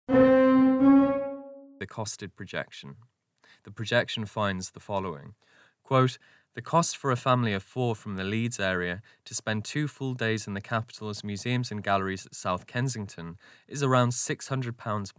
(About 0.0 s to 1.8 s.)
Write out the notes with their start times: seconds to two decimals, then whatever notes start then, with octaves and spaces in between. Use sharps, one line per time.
0.11 C4
0.79 C#4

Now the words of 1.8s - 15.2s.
a costed projection. The projection finds the following quote, The cost for a family of four from the Leeds area to spend two full days in the capital's museums and galleries at South Kensington is around £600